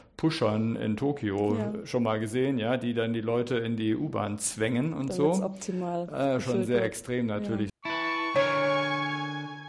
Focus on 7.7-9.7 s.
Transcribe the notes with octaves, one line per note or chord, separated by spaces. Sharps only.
E4 B4 A5 C#6
D3 A#4 C#5 G#5 G#6